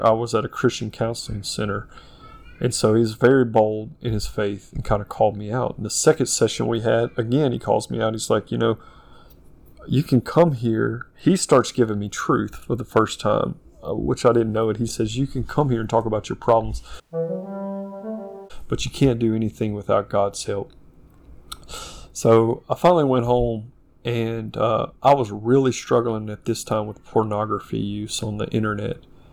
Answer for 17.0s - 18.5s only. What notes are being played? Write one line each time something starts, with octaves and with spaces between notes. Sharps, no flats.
E3
F#3
G3
G3
A3
G3
G3